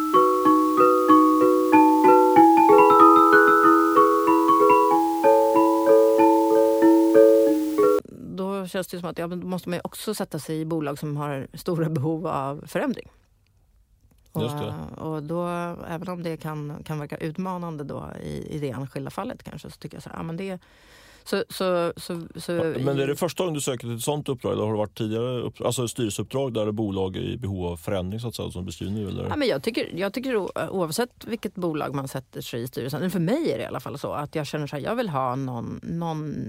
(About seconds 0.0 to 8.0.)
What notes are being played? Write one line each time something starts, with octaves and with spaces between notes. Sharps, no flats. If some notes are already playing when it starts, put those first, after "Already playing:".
Already playing: D#4 E6
F#4 B4 C#6
D#4 C#6
F#4 B4 D#6
D#4 C#6
F#4 B4
D#4 A5
F#4 B4 A5
E4 G#5
A5
G#4 B4
B5
E6
E4 D#6
E6
G#4 B4 F#6
E6
E4 D#6
G#4 B4 C#6
E4 B5
C#6
G#4 B4
B5
E4 G#5
A4 C#5 A5
E4 B5
A4 C#5
E4 A5
A4 C#5
E4
A4 C#5
D#4
G#4 B4